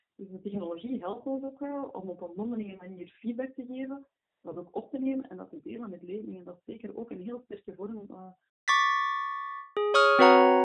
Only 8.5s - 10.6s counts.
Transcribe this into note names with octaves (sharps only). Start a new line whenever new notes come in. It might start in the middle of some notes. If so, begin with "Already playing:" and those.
C#6 D6 A6 B6
G#4
C#5 C#6 D#6 F6
C4 F#4 B4 C#5 F#5 A#5